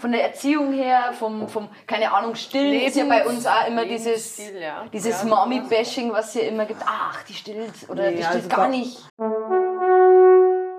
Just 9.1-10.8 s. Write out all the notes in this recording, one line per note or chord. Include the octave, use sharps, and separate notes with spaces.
A3
F#4
F#4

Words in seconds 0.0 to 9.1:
Von der Erziehung her, vom, vom keine Ahnung, Stillen ist ja bei uns auch immer dieses, Lebensstil, ja. dieses Ja. Mommy-Bashing, was hier immer gibt. Ach, die stillt oder die Nee, stillt also gar bei, nicht.